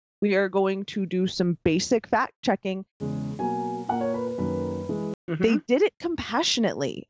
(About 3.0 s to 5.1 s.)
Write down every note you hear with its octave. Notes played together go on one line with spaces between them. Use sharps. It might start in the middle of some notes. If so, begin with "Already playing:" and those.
Already playing: E2 C#3 G#3
B2 F#3 A#3 G#5
A#2 A#3 F#5
C#5
B4
B4
F#2 D#3 A#3 B4
E3 G#3